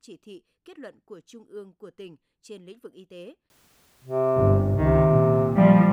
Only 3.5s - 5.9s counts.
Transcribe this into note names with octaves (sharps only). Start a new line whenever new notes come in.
C3
G1
C#2 C3 D#3
A#2
F3 G3